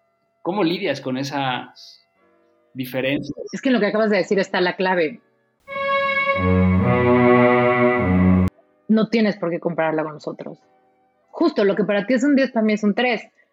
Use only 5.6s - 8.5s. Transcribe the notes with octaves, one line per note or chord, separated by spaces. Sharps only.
C#5
F#2
B2
F#2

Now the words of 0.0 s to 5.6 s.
cómo lidias con esas diferencias. Es que lo que acabas de decir está la clave.